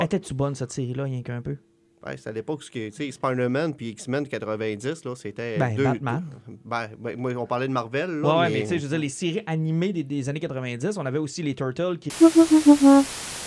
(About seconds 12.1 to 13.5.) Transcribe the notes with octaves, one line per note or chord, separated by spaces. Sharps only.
E4
E4
D#4
D4
C#4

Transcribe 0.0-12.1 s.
Était-tu bonne cette série-là, rien qu'un peu? Ouais, c'est à l'époque, ce que, tu sais, Spider-Man puis X-Men 90, là, c'était Ben, deux... Batman. deux- ben, ben, moi, on parlait de Marvel, là, Ouais, ouais, mais tu sais, je veux dire, les séries animées des, des années 90, on avait aussi les Turtles qui